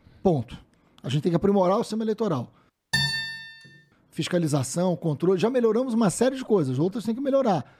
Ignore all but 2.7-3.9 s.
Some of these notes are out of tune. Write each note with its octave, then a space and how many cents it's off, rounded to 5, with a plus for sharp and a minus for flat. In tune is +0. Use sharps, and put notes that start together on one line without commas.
A5 +35